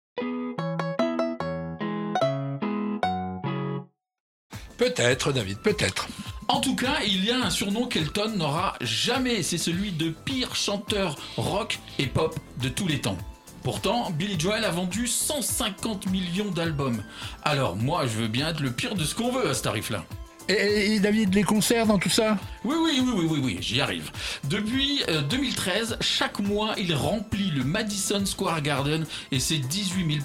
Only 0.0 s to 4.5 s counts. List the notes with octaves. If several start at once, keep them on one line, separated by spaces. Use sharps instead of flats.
B3 G#4 B4
E3 C#5
C#5
B3 E4 E5
E5
E2 C#5
E3 G#3
F#5
C#3 E5
G#3 B3 E4 G#4
F#2 F#5
C#3 F#3 E4 G#4